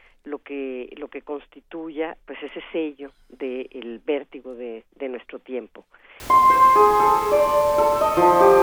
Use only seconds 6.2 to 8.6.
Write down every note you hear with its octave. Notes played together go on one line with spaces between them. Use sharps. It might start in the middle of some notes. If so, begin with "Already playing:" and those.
C6
C5
G#4
A4
D5
A4
D#5
F3
G4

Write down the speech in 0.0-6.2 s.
lo que lo que constituya pues ese sello del vértigo de, de nuestro tiempo.